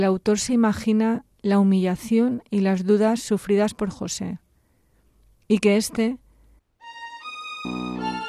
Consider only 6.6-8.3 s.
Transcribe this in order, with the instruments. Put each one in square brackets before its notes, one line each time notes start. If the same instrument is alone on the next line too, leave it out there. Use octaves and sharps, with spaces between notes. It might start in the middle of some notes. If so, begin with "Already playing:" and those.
[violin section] A#5
D#6
[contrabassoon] B1
[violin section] A4 A5 F6